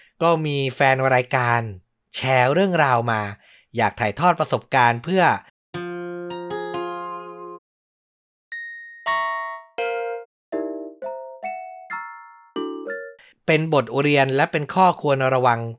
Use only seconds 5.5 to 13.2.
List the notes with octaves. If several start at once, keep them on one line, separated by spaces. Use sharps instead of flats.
F3
A#5
G#4
F4
A#6
E5 A#5 C#6 A#6
A#4 C5 F5
D#4 E4 G4 A#4 D5 E5
C5 E5 A#5
E5 F#5 C#7 E7
A#5 C#6 E6 F6 A6 C7
D4 E4 F#4 A4 D6 F#7
A#4 C#5 F6 A6